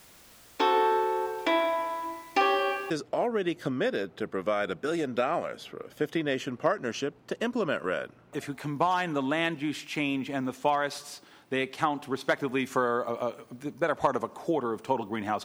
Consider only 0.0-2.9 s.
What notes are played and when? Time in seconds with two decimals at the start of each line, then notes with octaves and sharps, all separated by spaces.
0.59 F#4 A4 C5
1.46 E4
2.36 G4 C#5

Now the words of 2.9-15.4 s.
is already committed to provide a billion dollars for a 50 nation partnership to implement REDD. If you combine the land use change and the forests, they account respectively for a, a, the better part of a quarter of total greenhouse